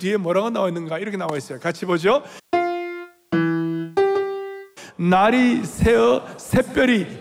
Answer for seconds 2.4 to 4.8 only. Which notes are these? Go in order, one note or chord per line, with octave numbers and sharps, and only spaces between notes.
F4
E3
G4
G4